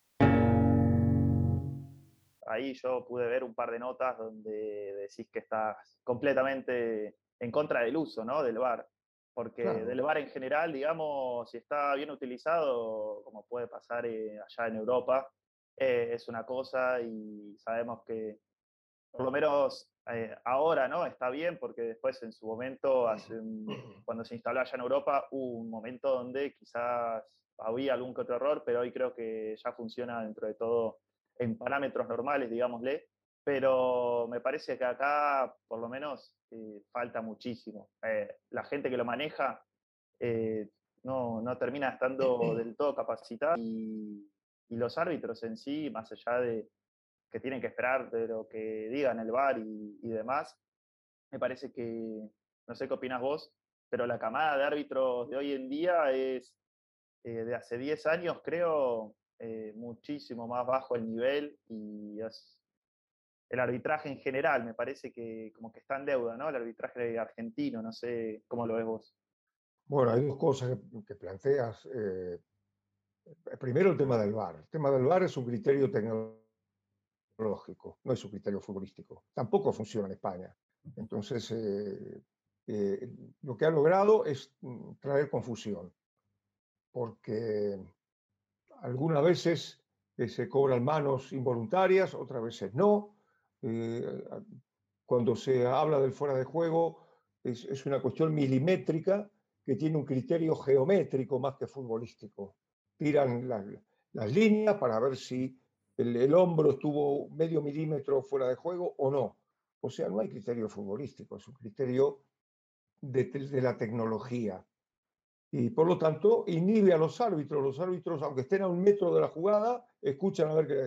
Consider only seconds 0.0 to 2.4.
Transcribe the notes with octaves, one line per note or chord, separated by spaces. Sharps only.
F#1 A#2 C#3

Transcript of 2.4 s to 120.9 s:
Ahí yo pude ver un par de notas donde decís que estás completamente en contra del uso ¿no? del VAR. Porque del VAR en general, digamos, si está bien utilizado, como puede pasar eh, allá en Europa, eh, es una cosa y sabemos que por lo menos eh, ahora no está bien, porque después en su momento, cuando se instaló allá en Europa, hubo un momento donde quizás había algún que otro error, pero hoy creo que ya funciona dentro de todo en parámetros normales, digámosle. Pero me parece que acá, por lo menos, eh, falta muchísimo. Eh, la gente que lo maneja no, no, termina estando del todo capacitada y, los árbitros en sí, más allá de que tienen que esperar de lo que digan el VAR y, y demás, me parece que, no sé qué opinas vos, pero la camada de árbitros de hoy en día es eh, de hace 10 años, creo, eh, muchísimo más bajo el nivel y el arbitraje en general, me parece que como que está en deuda, ¿no? El arbitraje argentino, no sé cómo lo ves vos. Bueno, hay dos cosas que, planteas. Eh, primero el tema del VAR. El tema del VAR es un criterio tecnológico, no es un criterio futbolístico. Tampoco funciona en España. Entonces, lo que ha logrado es mm, traer confusión porque algunas veces eh, se cobran manos involuntarias, otras veces no. Eh, cuando se habla del fuera de juego, es, una cuestión milimétrica que tiene un criterio geométrico más que futbolístico. Tiran las líneas para ver si el, hombro estuvo medio milímetro fuera de juego o no. O sea, no hay criterio futbolístico, es un criterio de la tecnología y por lo tanto inhibe a los árbitros. Los árbitros, aunque estén a un metro de la jugada, escuchan a ver qué le